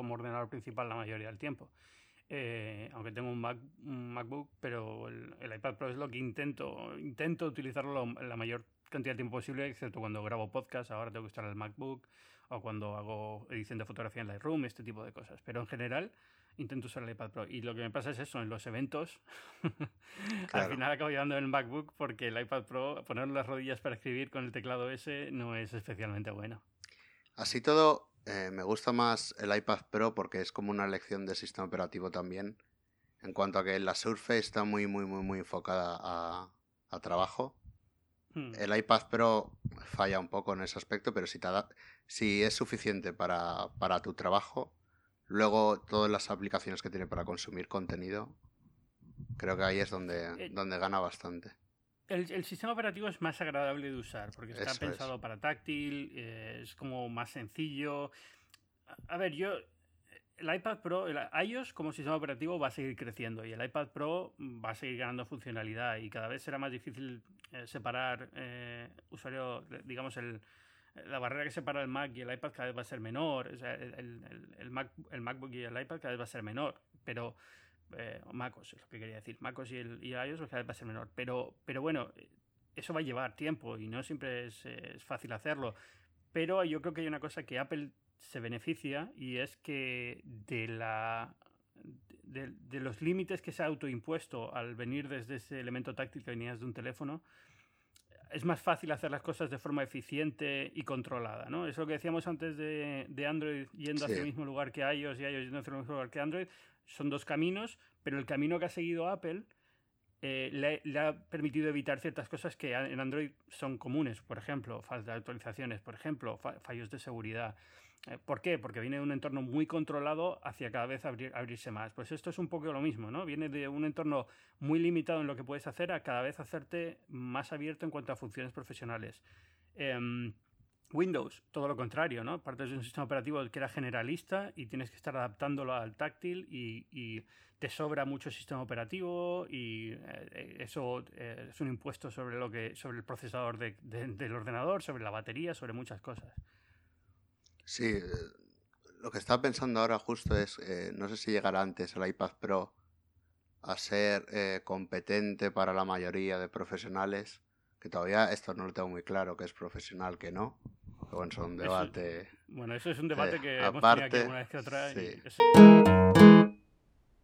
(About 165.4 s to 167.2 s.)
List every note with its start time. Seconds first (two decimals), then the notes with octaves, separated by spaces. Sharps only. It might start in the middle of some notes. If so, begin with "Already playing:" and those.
Already playing: A#4
165.54 E3 G#3
165.85 F#2
166.15 E3 G#3